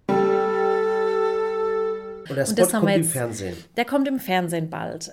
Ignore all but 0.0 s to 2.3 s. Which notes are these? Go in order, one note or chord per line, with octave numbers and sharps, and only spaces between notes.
G3 A4